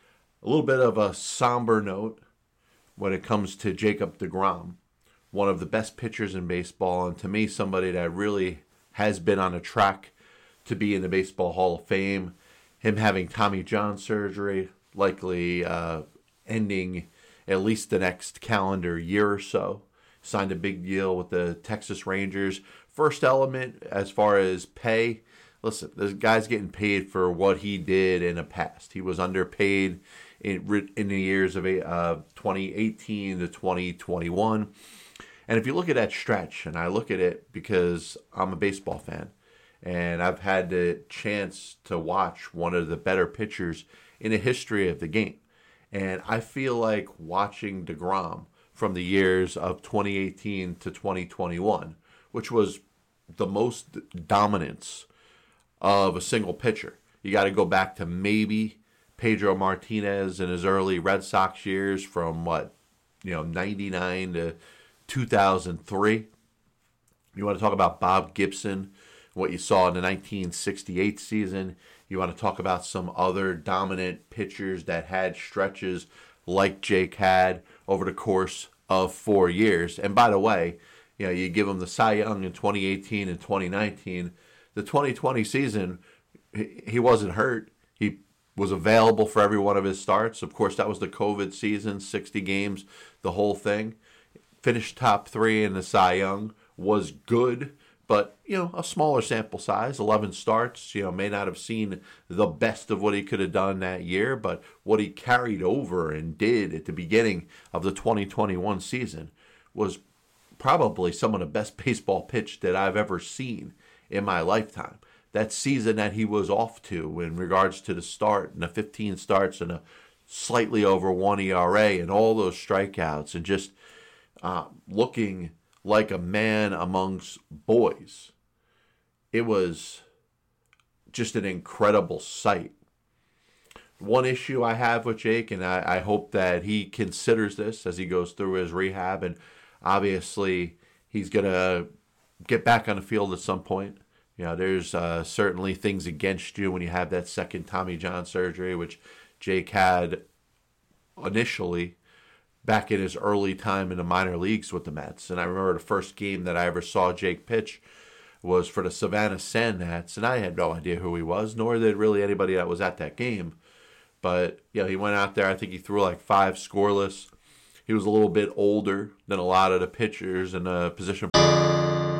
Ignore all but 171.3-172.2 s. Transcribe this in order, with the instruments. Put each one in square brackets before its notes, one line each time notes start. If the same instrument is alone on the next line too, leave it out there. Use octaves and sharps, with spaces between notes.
[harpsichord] F2 D3 G#4 B5 D6